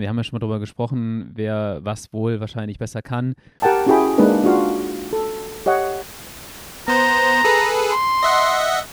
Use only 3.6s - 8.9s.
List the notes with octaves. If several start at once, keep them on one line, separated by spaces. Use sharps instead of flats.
G4 A#4 F#5 G5 A5
C#4 E4 F#4 G#4 G5 B5
G#3 A#3 D4 D#4 B4
D4 F4 F#4 F5
A4
G4 C#5 D#5 F#5
B3 C5 A#5
G#4 A4 B4
C6
D#5 E5 F#5